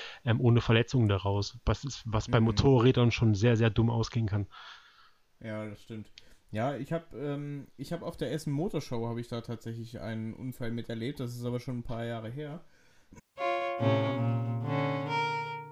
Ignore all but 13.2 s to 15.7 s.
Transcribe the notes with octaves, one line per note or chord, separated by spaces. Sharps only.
F4 C#5
A2 C3 C#4
A#2
D3 C#4
A#4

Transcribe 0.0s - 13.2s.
ähm, ohne Verletzungen daraus, was, ist, was mhm. bei Motorrädern schon sehr, sehr dumm ausgehen kann. Ja, das stimmt. Ja, ich habe ähm, ich hab auf der Essen Motorshow habe ich da tatsächlich einen Unfall miterlebt, das ist aber schon ein paar Jahre her.